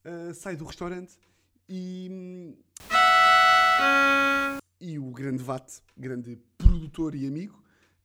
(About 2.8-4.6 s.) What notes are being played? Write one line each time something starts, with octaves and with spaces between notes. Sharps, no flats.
E5 F#5
C#4